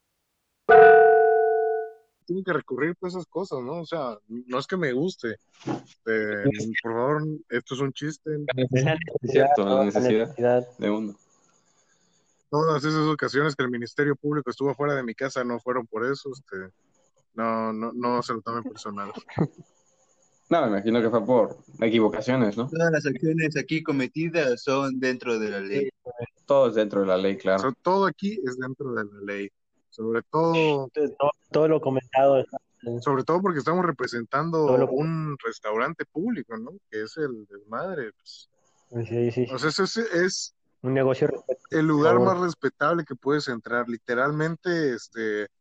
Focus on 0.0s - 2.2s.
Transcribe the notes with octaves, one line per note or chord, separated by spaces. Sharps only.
A4 A#4 F5 F#5 F#6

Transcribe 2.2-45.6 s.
tiene que recurrir a esas cosas, ¿no? O sea, no es que me guste. eh, por favor, esto es un chiste. La Es cierto, la de uno. todas esas ocasiones que el Ministerio Público estuvo fuera de mi casa no fueron por eso, este, no, no, no se lo tomen personal. No, me imagino que fue por equivocaciones, ¿no? Todas las acciones aquí cometidas son dentro de la ley. Todo es dentro de la ley, O claro. sea, todo aquí es dentro de la ley, sobre todo, Entonces, todo, todo lo comentado sobre todo porque estamos representando lo- un restaurante público, ¿no? Que es el desmadre. pues. sí, sí, O sea, ese es, es un negocio el lugar más respetable que puedes entrar. Literalmente, este,